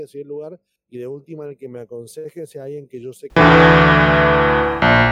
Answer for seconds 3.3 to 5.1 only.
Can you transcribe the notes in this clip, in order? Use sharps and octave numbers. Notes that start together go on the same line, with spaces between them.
D2 A2 D3 E3
A#1